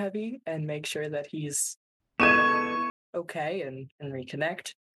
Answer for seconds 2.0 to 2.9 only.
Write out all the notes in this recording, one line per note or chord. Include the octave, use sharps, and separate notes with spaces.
B3 E4 A4 C#6 G#6 D#7 E7